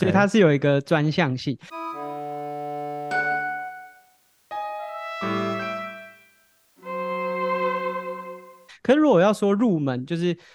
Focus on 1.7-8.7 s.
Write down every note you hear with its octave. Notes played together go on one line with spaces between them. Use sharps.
E4 D#6
D3
F#5
D#5 G#5
E5
A2 G3 D6
G6 D7
F#3 C5